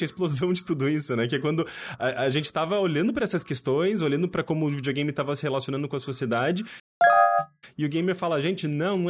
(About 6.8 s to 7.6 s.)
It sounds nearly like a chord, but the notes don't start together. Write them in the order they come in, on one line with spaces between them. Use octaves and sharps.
F5 G#6 D5 D#6 G5